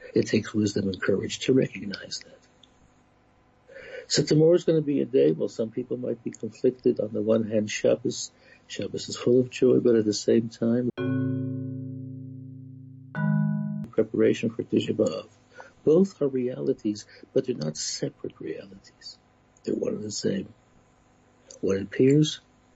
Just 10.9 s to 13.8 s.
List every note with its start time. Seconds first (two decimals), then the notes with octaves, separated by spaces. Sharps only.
10.98 A2 C#3 C4 F#4
13.15 D#3 F3 G#3 B5 F#6